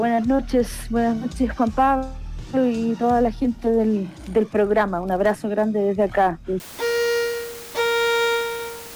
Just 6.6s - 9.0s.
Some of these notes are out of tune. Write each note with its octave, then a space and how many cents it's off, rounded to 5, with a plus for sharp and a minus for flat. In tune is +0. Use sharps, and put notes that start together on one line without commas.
A#4 +15
A#4 +0